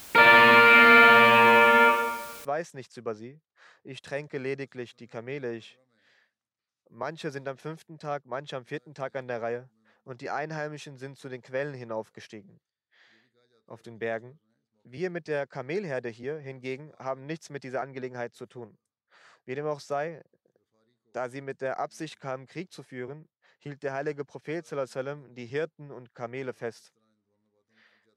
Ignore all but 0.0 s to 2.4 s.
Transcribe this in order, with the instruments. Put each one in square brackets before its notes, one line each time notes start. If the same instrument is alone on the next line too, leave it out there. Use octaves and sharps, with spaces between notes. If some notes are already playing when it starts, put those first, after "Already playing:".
[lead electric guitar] A#4 D5